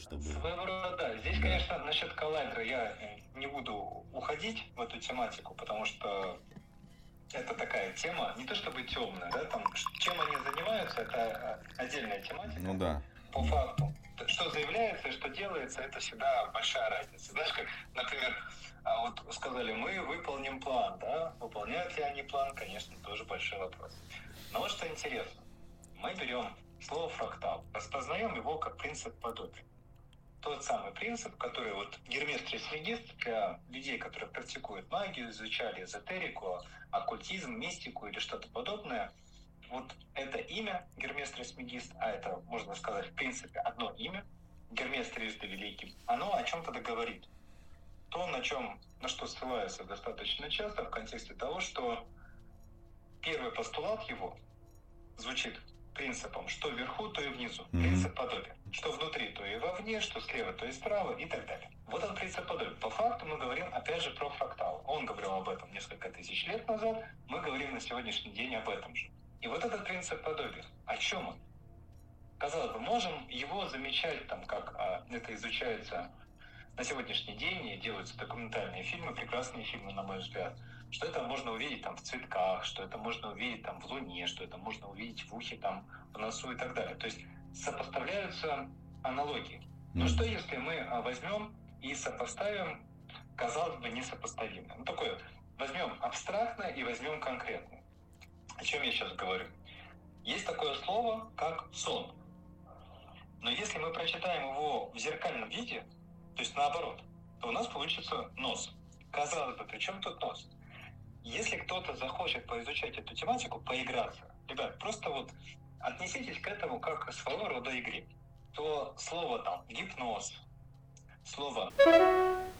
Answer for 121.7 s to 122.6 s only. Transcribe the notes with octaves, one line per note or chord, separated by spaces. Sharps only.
C#5
E4
E5
F#4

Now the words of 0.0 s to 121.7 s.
чтобы... Своего рода, да. Здесь, да. конечно, насчет коллайдера я не буду уходить в эту тематику, потому что это такая тема, не то чтобы темная, да, там, чем они занимаются, это отдельная тематика. Ну да. По факту что заявляется и что делается, это всегда большая разница. Знаешь, как, например, а вот сказали, мы выполним план, да? Выполняют ли они план, конечно, тоже большой вопрос. Но вот что интересно. Мы берем слово фрактал, распознаем его как принцип подобия. Тот самый принцип, который вот Гермес Трисмегист для людей, которые практикуют магию, изучали эзотерику, оккультизм, мистику или что-то подобное– вот это имя Гермес Трисмегист, а это, можно сказать, в принципе, одно имя, Гермес Трижды Великий, оно о чем-то договорит. То, на чем, на что ссылается достаточно часто в контексте того, что первый постулат его звучит принципом, что вверху, то и внизу. Mm-hmm. Принцип подобия. Что внутри, то и вовне, что слева, то и справа и так далее. Вот он принцип подобия. По факту мы говорим опять же про фрактал. Он говорил об этом несколько тысяч лет назад, мы говорим на сегодняшний день об этом же. И вот этот принцип подобия, о чем он? Казалось бы, можем его замечать, там, как а, это изучается на сегодняшний день, и делаются документальные фильмы, прекрасные фильмы, на мой взгляд, что это можно увидеть там в цветках, что это можно увидеть там в луне, что это можно увидеть в ухе, там, в носу и так далее. То есть сопоставляются аналогии. Но что если мы а, возьмем и сопоставим, казалось бы, несопоставимое? Ну, такое, возьмем абстрактное и возьмем конкретное. О чем я сейчас говорю? Есть такое слово, как сон. Но если мы прочитаем его в зеркальном виде, то есть наоборот, то у нас получится нос. Казалось бы, при чем тут нос? Если кто-то захочет поизучать эту тематику, поиграться, ребят, просто вот отнеситесь к этому как к своего рода игре, то слово там гипноз, слово